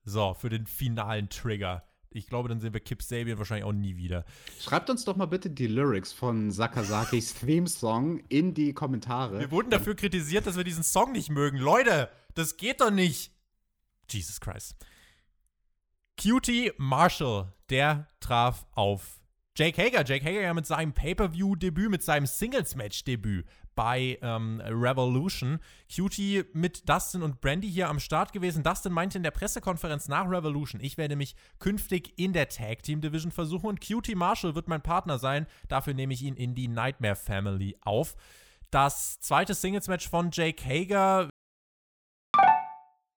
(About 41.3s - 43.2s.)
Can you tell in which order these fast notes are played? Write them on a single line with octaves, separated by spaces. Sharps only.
D6 G5 F#5 A5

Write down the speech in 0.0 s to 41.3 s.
So, für den finalen Trigger. Ich glaube, dann sehen wir Kip Sabian wahrscheinlich auch nie wieder. Schreibt uns doch mal bitte die Lyrics von Sakazakis Theme-Song in die Kommentare. Wir wurden dafür kritisiert, dass wir diesen Song nicht mögen. Leute, das geht doch nicht. Jesus Christ. Cutie Marshall, der traf auf Jake Hager. Jake Hager ja mit seinem Pay-Per-View-Debüt, mit seinem Singles-Match-Debüt bei ähm, Revolution. Cutie mit Dustin und Brandy hier am Start gewesen. Dustin meinte in der Pressekonferenz nach Revolution, ich werde mich künftig in der Tag Team Division versuchen und Cutie Marshall wird mein Partner sein. Dafür nehme ich ihn in die Nightmare Family auf. Das zweite Singles-Match von Jake Hager.